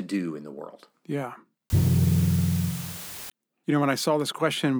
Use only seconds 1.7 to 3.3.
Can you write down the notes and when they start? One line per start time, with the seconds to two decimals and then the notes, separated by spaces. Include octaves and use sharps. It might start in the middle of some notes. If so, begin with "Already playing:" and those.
1.72 F#2 C3 D#3 F3